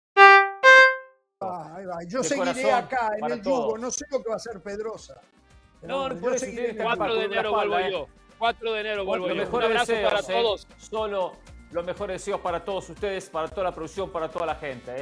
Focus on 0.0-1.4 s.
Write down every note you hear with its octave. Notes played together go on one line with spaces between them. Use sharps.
G4
C5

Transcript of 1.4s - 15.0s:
Ahí va, ahí va. Yo De seguiré acá en el yugo, no sé lo que va a hacer Pedrosa. No, no, el que 4 de enero vuelvo ¿eh? yo. 4 de enero vuelvo yo. Un mejores abrazo deseos, para ¿eh? todos. Solo los mejores deseos para todos ustedes, para toda la producción, para toda la gente.